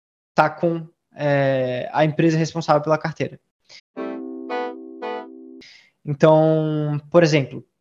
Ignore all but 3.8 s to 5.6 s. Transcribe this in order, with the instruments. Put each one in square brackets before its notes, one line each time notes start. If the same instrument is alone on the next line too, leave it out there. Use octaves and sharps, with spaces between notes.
[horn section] G3 A3 [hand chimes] C4 E4 G4
[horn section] A3 B3
A3 B3